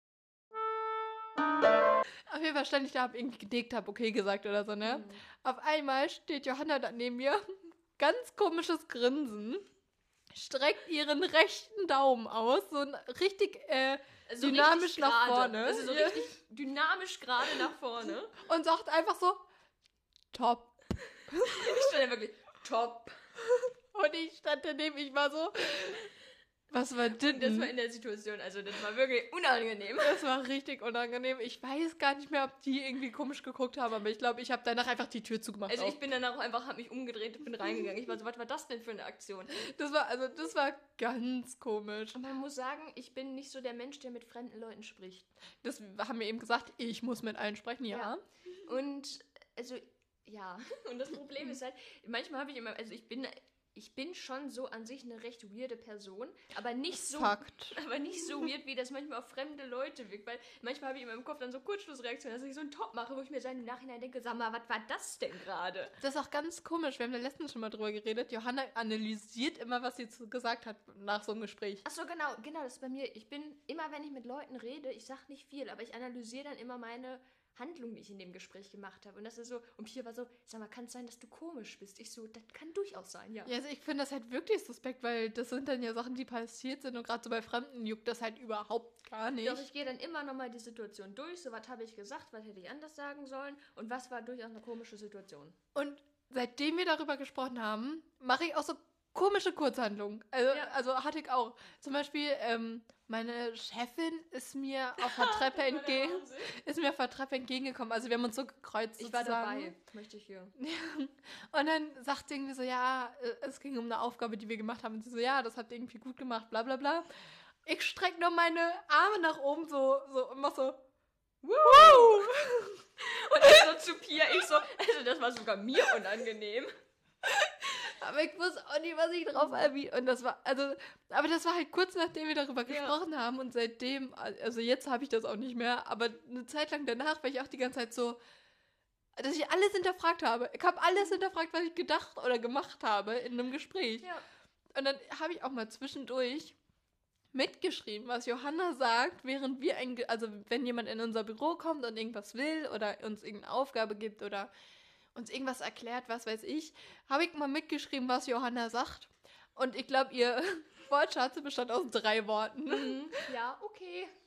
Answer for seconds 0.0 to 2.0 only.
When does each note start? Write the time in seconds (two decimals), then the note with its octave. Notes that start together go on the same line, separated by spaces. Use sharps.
0.54 A4
1.38 D4 D#4
1.62 A3 A#4 D5 E5
1.82 C5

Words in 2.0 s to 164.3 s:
Auf jeden Fall stand ich da, hab irgendwie gedickt, hab okay gesagt oder so, ne? Auf einmal steht Johanna da neben mir, ganz komisches Grinsen, streckt ihren rechten Daumen aus, so ein richtig äh, Also dynamisch richtig nach gerade. vorne Also so Ja. richtig dynamisch gerade nach vorne. und sagt einfach so, top. Ich stand da wirklich top. Und ich stand daneben, ich war so, was war denn? Das war in der Situation, also das war wirklich unangenehm. Das war richtig unangenehm. Ich weiß gar nicht mehr, ob die irgendwie komisch geguckt haben, aber ich glaube, ich habe danach einfach die Tür zugemacht. Also auch. ich bin dann auch einfach, hab mich umgedreht und bin reingegangen. Ich war so, was war das denn für eine Aktion? das war also das war ganz komisch. Und man muss sagen, ich bin nicht so der Mensch, der mit fremden Leuten spricht. Das haben wir eben gesagt, ich muss mit allen sprechen, ja. Ja. Und also ja, und das Problem ist halt, manchmal habe ich immer, also ich bin ich bin schon so an sich eine recht weirde Person, aber nicht so Fakt. aber nicht so weird, wie das manchmal auf fremde Leute wirkt, weil manchmal habe ich in meinem Kopf dann so Kurzschlussreaktionen, dass ich so einen Top mache, wo ich mir dann im Nachhinein denke, sag mal, was war das denn gerade? Das ist auch ganz komisch. Wir haben da letztens schon mal drüber geredet. Johanna analysiert immer, was sie gesagt hat nach so einem Gespräch. Ach so, genau, genau, das ist bei mir. Ich bin immer, wenn ich mit Leuten rede, ich sag nicht viel, aber ich analysiere dann immer meine Handlung, die ich in dem Gespräch gemacht habe. Und das ist so, und Pia war so, sag mal, kann es sein, dass du komisch bist? Ich so, das kann durchaus sein, ja. Ja, also ich finde das halt wirklich suspekt, weil das sind dann ja Sachen, die passiert sind und gerade so bei Fremden juckt das halt überhaupt gar nicht. Doch ich gehe dann immer nochmal die Situation durch, so was habe ich gesagt, was hätte ich anders sagen sollen und was war durchaus eine komische Situation. Und seitdem wir darüber gesprochen haben, mache ich auch so komische Kurzhandlungen. Also, Ja. also hatte ich auch. Zum Beispiel, ähm, meine Chefin ist mir auf der Treppe entgegen, ist mir auf der Treppe entgegengekommen. Also wir haben uns so gekreuzt. Ich war sozusagen. dabei, möchte ich hier. Und dann sagt sie irgendwie so, ja, äh, es ging um eine Aufgabe, die wir gemacht haben. Und sie so, ja, das habt ihr irgendwie gut gemacht, bla bla bla. Ich strecke nur meine Arme nach oben so, so und mach so, Woo! Und ich so zu Pia, ich so, also das war sogar mir unangenehm. Aber ich wusste auch nicht, was ich drauf erwidert. Und das war, also, aber das war halt kurz nachdem wir darüber gesprochen haben. Und seitdem, also jetzt habe ich das auch nicht mehr. Aber eine Zeit lang danach war ich auch die ganze Zeit so, dass ich alles hinterfragt habe. Ich habe alles hinterfragt, was ich gedacht oder gemacht habe in einem Gespräch. Ja. Und dann habe ich auch mal zwischendurch mitgeschrieben, was Johanna sagt, während wir ein, also wenn jemand in unser Büro kommt und irgendwas will oder uns irgendeine Aufgabe gibt oder uns irgendwas erklärt, was weiß ich, habe ich mal mitgeschrieben, was Johanna sagt. Und ich glaube, ihr Wortschatz bestand aus drei Worten. Ja, okay.